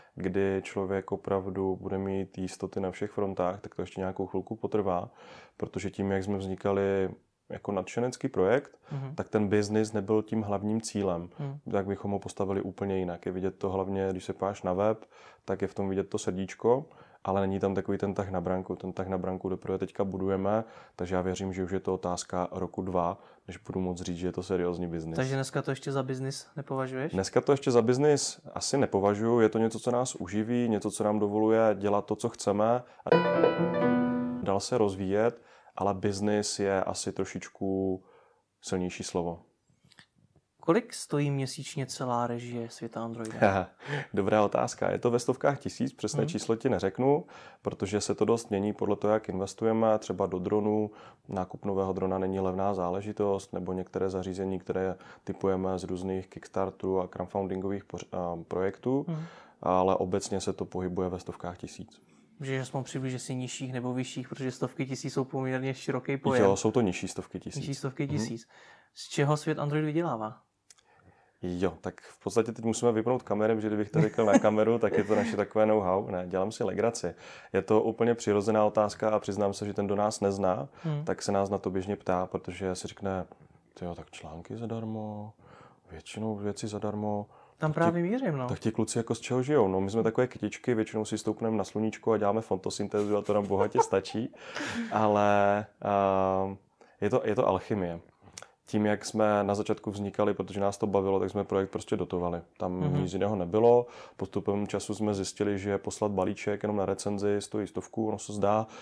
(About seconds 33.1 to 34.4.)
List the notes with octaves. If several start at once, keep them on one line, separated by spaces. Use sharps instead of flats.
F3 B4
D5
E4 C5
B4
F3
D5
B3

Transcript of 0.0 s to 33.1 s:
kdy člověk opravdu bude mít jistoty na všech frontách, tak to ještě nějakou chvilku potrvá, protože tím, jak jsme vznikali jako nadšenecký projekt, mm-hmm. tak ten biznis nebyl tím hlavním cílem. Mm. Tak bychom ho postavili úplně jinak. Je vidět to hlavně, když se páš na web, tak je v tom vidět to srdíčko ale není tam takový ten tah na branku. Ten tah na branku teprve teďka budujeme, takže já věřím, že už je to otázka roku dva, než budu moc říct, že je to seriózní biznis. Takže dneska to ještě za biznis nepovažuješ? Dneska to ještě za biznis asi nepovažuji. Je to něco, co nás uživí, něco, co nám dovoluje dělat to, co chceme a